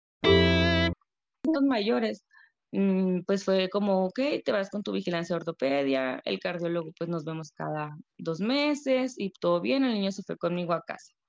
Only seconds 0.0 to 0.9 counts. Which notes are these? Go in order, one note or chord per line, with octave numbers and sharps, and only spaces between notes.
F2 E4 G4 A4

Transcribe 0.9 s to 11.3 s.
mayores, mm, pues fue como, ok, te vas con tu vigilancia de ortopedia, el cardiólogo, pues nos vemos cada dos meses y todo bien, el niño se fue conmigo a casa.